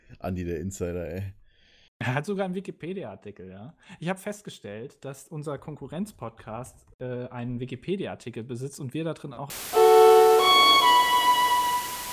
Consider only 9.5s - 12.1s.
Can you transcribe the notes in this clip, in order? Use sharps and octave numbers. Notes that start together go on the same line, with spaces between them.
F#4 A4
C#6
B5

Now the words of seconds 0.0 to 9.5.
Andi, der Insider, ey. er hat sogar einen Wikipedia-Artikel, ja. Ich habe festgestellt, dass unser Konkurrenz-Podcast äh, einen Wikipedia-Artikel besitzt und wir da drin auch